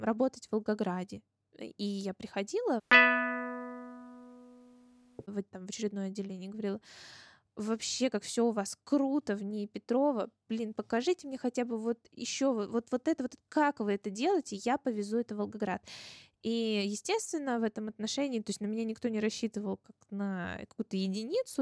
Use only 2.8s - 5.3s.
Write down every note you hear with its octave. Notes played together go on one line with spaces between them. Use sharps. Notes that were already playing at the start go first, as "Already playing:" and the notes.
B3 B4 E5